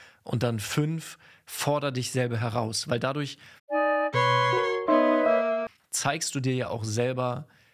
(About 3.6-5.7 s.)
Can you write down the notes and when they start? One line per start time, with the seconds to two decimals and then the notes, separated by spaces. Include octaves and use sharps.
3.71 D#4 D5 G#5
4.14 B2 B4 C#5 C6
4.53 F#4 A#4
4.88 B3 D#4 B4 C#5 D#5 E5 C6
5.26 A#3 E5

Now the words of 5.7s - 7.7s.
zeigst du dir ja auch selber,